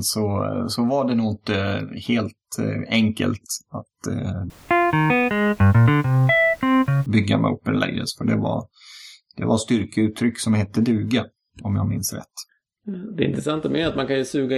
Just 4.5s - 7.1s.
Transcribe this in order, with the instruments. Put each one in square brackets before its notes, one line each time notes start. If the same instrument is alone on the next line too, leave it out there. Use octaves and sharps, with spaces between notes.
[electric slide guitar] F4
D#3
B3
G#3
G2
A#2
D3
C3
E5
C4
C#3